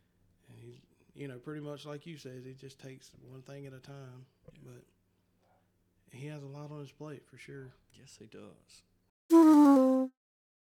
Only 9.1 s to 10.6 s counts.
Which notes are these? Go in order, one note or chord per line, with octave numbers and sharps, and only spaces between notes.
E4
D#4
D4
C#4
C4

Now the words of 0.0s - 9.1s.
And he's, you know, pretty much like you said, he just takes one thing at a time. But he has a lot on his plate for sure. Yes, he does.